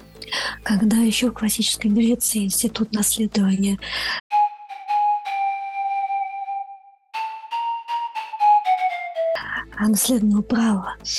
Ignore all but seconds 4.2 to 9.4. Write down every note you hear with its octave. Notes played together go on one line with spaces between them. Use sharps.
G#5
G5
G#5
G5
A5
A#5
A#5
A5
G#5
F#5
F#5
F5
E5